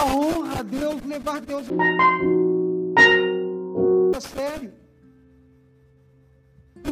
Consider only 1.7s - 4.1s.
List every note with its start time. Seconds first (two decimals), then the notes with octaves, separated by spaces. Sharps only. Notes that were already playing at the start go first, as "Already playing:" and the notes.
Already playing: F3 C4 D#4 F#4
1.79 A#5
1.99 C6
2.19 F3 C4 D#4 F#4
2.97 F#3 C4 F#4 A#4 A#5
3.75 F#3 C4 F#4 A#4